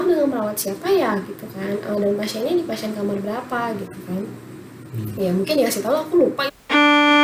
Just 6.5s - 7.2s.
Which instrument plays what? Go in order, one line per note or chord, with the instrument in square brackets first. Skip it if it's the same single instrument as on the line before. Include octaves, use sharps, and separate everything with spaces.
[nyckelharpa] D4